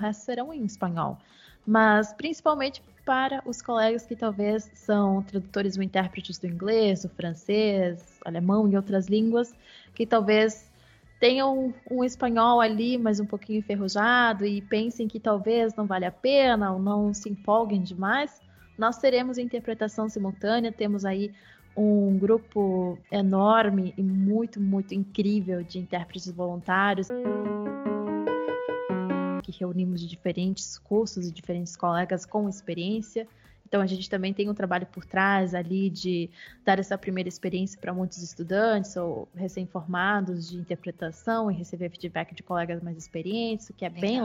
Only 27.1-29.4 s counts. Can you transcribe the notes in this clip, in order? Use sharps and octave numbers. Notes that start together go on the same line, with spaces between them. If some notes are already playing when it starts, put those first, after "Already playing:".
Already playing: B3
G#3
G#3
C#4
G#3
D#4
B4
B4
B4
F#3
C#4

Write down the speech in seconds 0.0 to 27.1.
resto serão em espanhol. Mas principalmente para os colegas que talvez são tradutores ou intérpretes do inglês, do francês, alemão e outras línguas, que talvez tenham um, espanhol ali, mas um pouquinho enferrujado, e pensem que talvez não vale a pena ou não se empolguem demais, nós teremos interpretação simultânea, temos aí um grupo enorme e muito, muito incrível de intérpretes voluntários